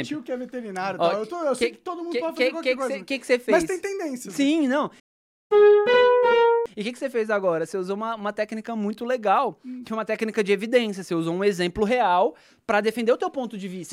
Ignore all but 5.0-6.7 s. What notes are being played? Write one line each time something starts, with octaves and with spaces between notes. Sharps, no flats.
G#4
B4
A#4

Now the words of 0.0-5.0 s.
tio que é veterinário. Ó, tá? eu, tô- eu sei que todo mundo que- pode que- fazer qualquer que- coisa. que- que que você fez? Mas tem tendências. Sim, não.